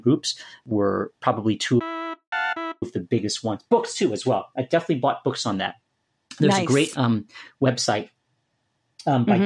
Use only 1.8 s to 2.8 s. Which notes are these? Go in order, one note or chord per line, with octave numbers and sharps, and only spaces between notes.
E4
F5 F#5 A5
E4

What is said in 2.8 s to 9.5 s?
of the biggest ones. Books too, as well. I definitely bought books on that. There's nice. a great um, website um, by mm-hmm.